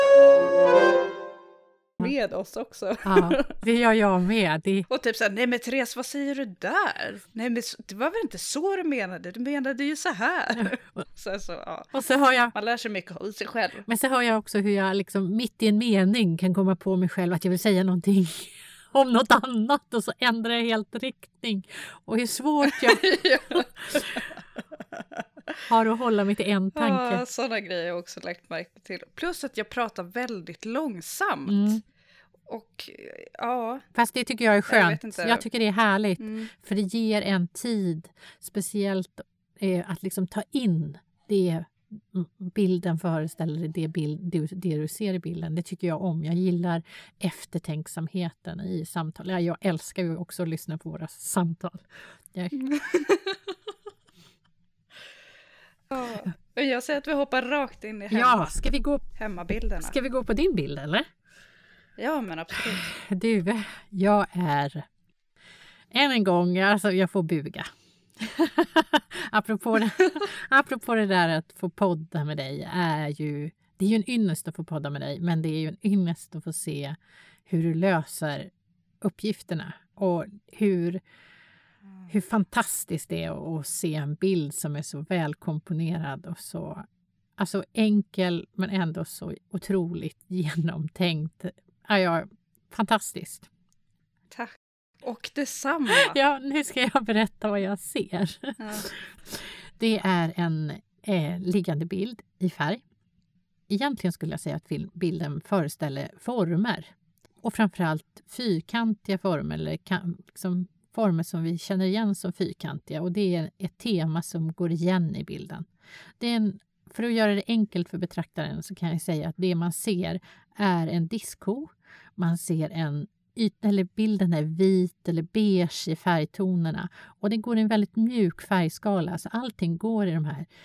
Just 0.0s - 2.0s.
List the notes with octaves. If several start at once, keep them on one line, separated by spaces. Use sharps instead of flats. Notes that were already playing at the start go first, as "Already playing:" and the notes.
Already playing: C#5
C#3
F3
F3
B4
G3 C5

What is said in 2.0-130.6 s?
med oss också. ja, det gör jag med. Det, Och typ såhär, nej men Therese vad säger du där? Nej men det var väl inte så du menade, du menade ju så här. så, så, ja. och så har jag Man lär sig mycket om sig själv. Men så hör jag också hur jag liksom mitt i en mening kan komma på mig själv att jag vill säga någonting om något annat och så ändrar jag helt riktning. Och hur svårt jag har att hålla mig till en tanke. Ja, sådana grejer har jag också lagt märke till. Plus att jag pratar väldigt långsamt. Mm. Och ja, Fast det tycker jag är Jag skönt. inte. Jag, tycker det är härligt. mm, För det ger en tid, speciellt eh, att liksom ta in det bilden föreställer, det, bild, det, det du ser i bilden. Det tycker jag om. Jag gillar eftertänksamheten i samtal. Ja, jag älskar ju också att lyssna på våra samtal. Jag, ja. Och jag säger att vi hoppar rakt in i hemma, ja, ska vi, gå, hemmabilderna. ska vi gå på din bild eller? Ja men absolut. Du, jag är... Än en gång, alltså jag får buga. apropå, det, apropå det där att få podda med dig är ju... Det är ju en ynnest att få podda med dig, men det är ju en ynnest att få se hur du löser uppgifterna och hur, hur fantastiskt det är att se en bild som är så välkomponerad och så alltså enkel men ändå så otroligt genomtänkt. Ja, ja, fantastiskt. Tack. Och detsamma. Ja, nu ska jag berätta vad jag ser. Ja. Det är en eh, liggande bild i färg. Egentligen skulle jag säga att bilden föreställer former och framförallt fyrkantiga former eller kan, liksom former som vi känner igen som fyrkantiga och det är ett tema som går igen i bilden. Det är en, för att göra det enkelt för betraktaren så kan jag säga att det man ser är en diskho. Man ser en yta... eller bilden är vit eller beige i färgtonerna och det går i en väldigt mjuk färgskala. Så allting går i de här